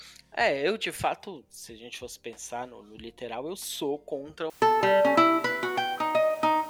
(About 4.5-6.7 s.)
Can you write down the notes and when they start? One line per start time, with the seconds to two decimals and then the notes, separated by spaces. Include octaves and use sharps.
4.62 A4
4.83 G3
5.05 C#4
5.17 E4
5.44 B4
5.63 F#4
5.77 G5
6.00 D#4
6.15 D#5
6.43 D#4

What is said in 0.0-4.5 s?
É, eu de fato, se a gente fosse pensar no, no literal, eu sou contra